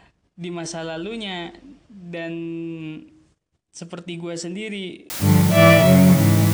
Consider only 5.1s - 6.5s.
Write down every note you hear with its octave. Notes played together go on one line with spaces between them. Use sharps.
G2 D3 F3
G#2 E3 D5 E5
F#2 C#3 F#3
G#2 E3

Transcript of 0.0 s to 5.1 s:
di masa lalunya dan seperti gue sendiri